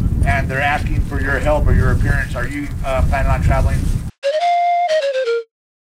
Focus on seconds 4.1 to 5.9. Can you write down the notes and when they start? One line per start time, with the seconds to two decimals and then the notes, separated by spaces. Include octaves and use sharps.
4.24 C#5
4.32 D#5
4.40 F5
4.88 D#5
5.01 C#5
5.13 C5
5.25 A#4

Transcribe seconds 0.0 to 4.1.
and they're asking for your help or your appearance. Are you uh, planning on traveling